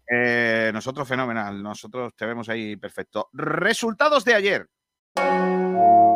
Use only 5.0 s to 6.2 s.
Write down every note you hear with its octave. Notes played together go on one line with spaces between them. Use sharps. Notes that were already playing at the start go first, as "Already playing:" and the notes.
F#3 C#4 F#4
A2 F5